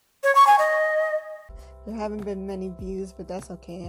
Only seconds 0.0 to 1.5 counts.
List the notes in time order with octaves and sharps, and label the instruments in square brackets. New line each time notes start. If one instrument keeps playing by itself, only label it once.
[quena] C#5
C#6
G#5
D#5